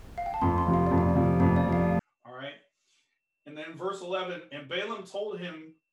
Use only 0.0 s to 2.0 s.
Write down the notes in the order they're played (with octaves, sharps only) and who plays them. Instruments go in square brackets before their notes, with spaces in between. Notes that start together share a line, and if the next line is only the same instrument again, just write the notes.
[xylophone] F5
G5
A5
[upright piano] F2 [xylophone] C6
[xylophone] C6
[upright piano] C3 F3
[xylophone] F5
[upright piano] F2 [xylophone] D5
[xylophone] F5
[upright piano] C3 F3
[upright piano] F2 [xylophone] F5
[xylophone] D5
[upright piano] C3 F3
[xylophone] F5